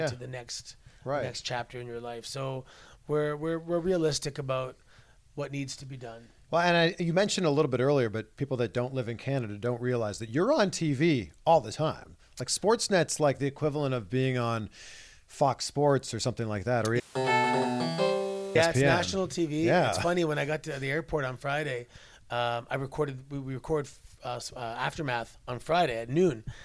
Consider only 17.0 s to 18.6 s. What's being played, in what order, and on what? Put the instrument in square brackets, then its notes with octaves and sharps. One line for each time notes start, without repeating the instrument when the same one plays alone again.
[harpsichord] C3
[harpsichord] B2 [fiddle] A4
[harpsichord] B2
C3
B2
E3
[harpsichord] G3 [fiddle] C5